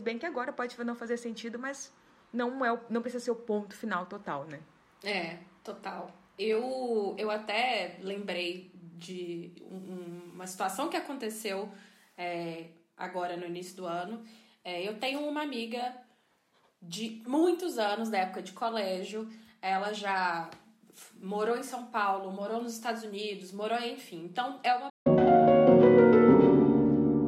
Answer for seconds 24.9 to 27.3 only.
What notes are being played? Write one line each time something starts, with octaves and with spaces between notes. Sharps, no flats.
D#2 D#3 F#3 C#5
F#5
F5
C#5
A#2 F#3 A#3 D#4 C5
B4
A#4
A4
D2 C#3 F#3 A#3 D4 G4